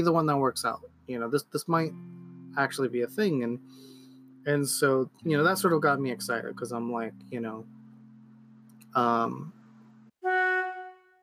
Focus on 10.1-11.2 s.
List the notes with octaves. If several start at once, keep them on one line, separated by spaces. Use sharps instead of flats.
F#4